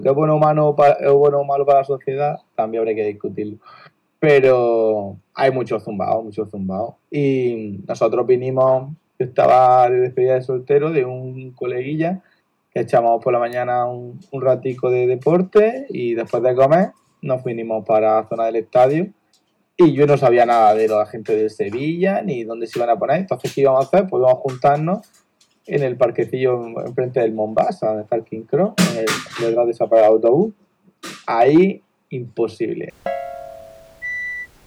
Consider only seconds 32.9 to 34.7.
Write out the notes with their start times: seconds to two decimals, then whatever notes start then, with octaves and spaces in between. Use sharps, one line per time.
33.06 C#5 E5 F5
34.02 B6